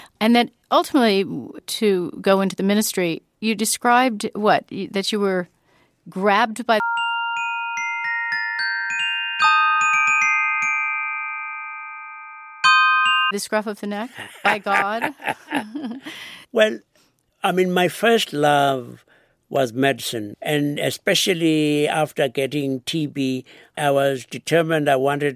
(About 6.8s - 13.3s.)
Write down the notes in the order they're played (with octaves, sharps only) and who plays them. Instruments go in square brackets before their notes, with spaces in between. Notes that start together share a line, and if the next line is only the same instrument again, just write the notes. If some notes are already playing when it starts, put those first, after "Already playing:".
Already playing: [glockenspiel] A#5 F6
F7
D#7
C7
A#6
A6
G6
D#7
F7
A5 D#6 G6 D#7
D#7
D7
D#7
C7
D7
C6 D#6 G6 D#7
F7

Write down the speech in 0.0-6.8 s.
And that ultimately to go into the ministry, you described what that you were grabbed by